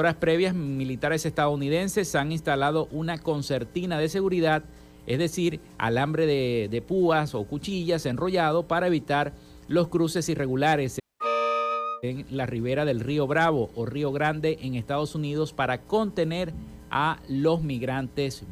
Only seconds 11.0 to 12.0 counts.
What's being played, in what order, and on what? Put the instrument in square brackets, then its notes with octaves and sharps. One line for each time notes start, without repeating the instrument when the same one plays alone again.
[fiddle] A#3 D5 [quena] D#6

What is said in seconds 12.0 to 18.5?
en la ribera del río Bravo o Río Grande en Estados Unidos para contener a los migrantes